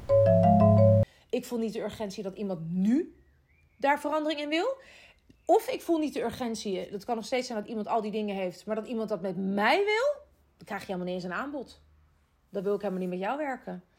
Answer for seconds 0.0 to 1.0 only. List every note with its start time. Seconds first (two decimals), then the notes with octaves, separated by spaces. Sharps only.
0.09 G#2 C#5
0.26 F3 E5
0.43 G#3 F5
0.60 G#2 E5
0.77 G#2 C#5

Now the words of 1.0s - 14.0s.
ik voel niet de urgentie dat iemand nu daar verandering in wil. Of ik voel niet de urgentie. Dat kan nog steeds zijn dat iemand al die dingen heeft. Maar dat iemand dat met mij wil. Dan krijg je helemaal niet eens een aanbod. Dan wil ik helemaal niet met jou werken.